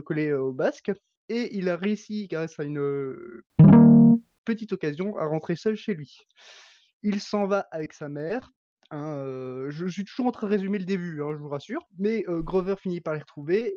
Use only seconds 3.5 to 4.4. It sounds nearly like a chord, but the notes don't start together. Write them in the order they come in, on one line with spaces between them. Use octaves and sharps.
D#3 G3 C#4 A#3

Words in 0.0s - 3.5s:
le coller euh, au basque, et il a réussi, grâce à une euh,